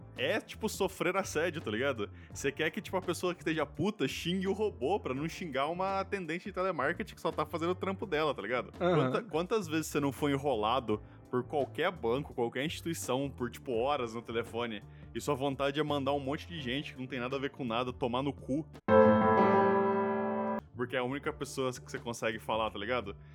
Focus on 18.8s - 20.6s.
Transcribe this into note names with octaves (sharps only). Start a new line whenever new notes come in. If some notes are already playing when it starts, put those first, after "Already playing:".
A2 A4 C5
A2
A2
G3
G3